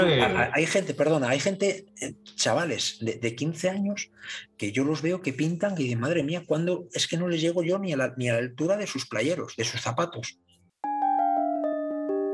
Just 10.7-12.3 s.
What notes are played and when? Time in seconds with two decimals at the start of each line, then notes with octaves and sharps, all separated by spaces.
10.84 D4 G#5
11.02 D4 G5
11.19 D4 F5
11.37 D4 E5
11.55 D4
11.64 D#5
11.73 D4
11.91 D4
12.09 G4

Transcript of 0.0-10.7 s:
Digo, hay gente, perdona, hay gente, eh, chavales de, de, 15 años, que yo los veo que pintan y de madre mía, cuando es que no les llego yo ni a, la, ni a la altura de sus playeros, de sus zapatos,